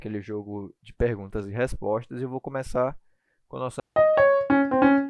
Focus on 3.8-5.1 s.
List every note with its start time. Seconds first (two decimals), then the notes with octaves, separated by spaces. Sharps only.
3.96 D#5
4.17 C#5
4.50 C#4
4.71 C4
4.82 C#4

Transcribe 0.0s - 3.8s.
aquele jogo de perguntas e respostas e eu vou começar com o nosso